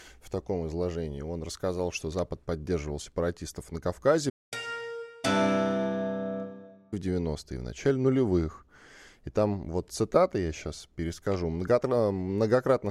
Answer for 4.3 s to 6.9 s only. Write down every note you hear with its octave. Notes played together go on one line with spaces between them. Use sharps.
A#4
G2 C3 D4 E4 A5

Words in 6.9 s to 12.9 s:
в 90-е, в начале нулевых И там вот цитаты я сейчас перескажу. Многократно, многократно